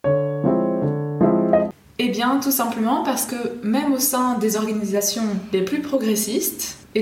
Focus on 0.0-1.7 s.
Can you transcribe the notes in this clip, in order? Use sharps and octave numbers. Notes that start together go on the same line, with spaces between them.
D3 C#5
F3 G#3 C4 E4
D3
F3 G#3 C4 E4
D#5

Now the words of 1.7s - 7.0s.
Eh bien tout simplement parce que même au sein des organisations les plus progressistes et